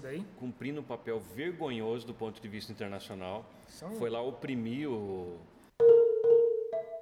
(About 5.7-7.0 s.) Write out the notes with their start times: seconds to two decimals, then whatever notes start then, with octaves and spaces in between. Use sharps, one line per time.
5.80 A#4
5.89 A4
6.24 A#4
6.30 A4
6.73 E5